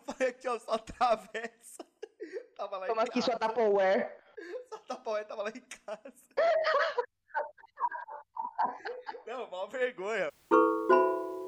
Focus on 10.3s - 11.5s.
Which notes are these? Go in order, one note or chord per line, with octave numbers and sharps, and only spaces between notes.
E4 A4 B4 C#6
F#4 C5 E5 G#5 B5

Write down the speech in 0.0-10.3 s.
e falei aqui, ó, só atravessa. tava lá Como aqui, só Tupperware. Só Tupperware tava lá em casa. Não, mal vergonha.